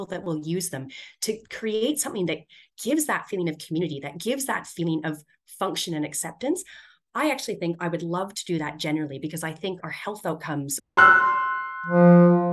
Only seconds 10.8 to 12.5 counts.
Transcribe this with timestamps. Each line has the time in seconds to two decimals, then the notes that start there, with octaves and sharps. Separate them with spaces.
10.97 C6 E6 F#6
11.86 F3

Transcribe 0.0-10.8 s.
that will use them to create something that gives that feeling of community, that gives that feeling of function and acceptance. I actually think I would love to do that generally because I think our health outcomes